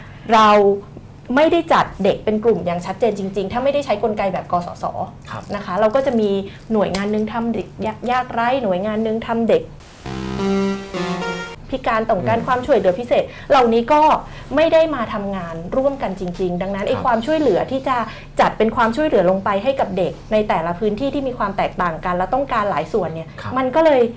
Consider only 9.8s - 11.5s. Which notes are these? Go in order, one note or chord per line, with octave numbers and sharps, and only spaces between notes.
C2
G3
F3 F#3
A#4